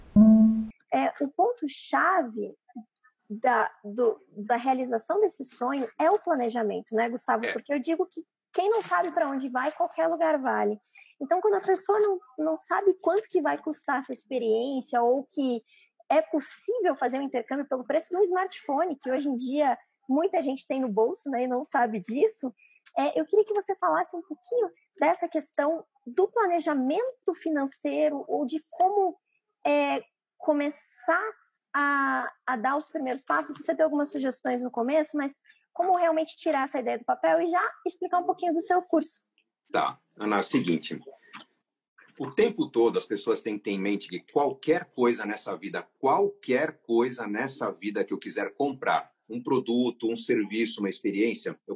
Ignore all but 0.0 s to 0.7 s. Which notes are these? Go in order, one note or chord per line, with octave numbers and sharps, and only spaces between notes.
G#3
A3